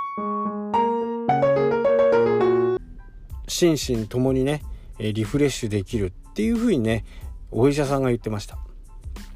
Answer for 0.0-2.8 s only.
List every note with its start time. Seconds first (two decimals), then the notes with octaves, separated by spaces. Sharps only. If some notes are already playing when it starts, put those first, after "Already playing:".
Already playing: C#6
0.17 G#3
0.45 G#3
0.74 A#3 A#5
1.01 A#3
1.28 C#3 F#5
1.42 C#5
1.56 A#3 G#4
1.71 A#4
1.85 A#3 C#5
1.99 C#5
2.12 A#2 A#4
2.26 G#4
2.39 A#2 F#4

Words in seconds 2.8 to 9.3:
心身ともにねリフレッシュできるっていうふうにねお医者さんが言ってました。